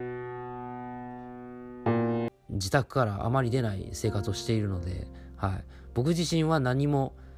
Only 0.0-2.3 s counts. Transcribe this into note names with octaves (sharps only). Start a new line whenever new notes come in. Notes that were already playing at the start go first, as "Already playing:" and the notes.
Already playing: B2
A#2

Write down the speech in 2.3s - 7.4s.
自宅からあまり出ない生活をしているので、はい。僕自身は何も、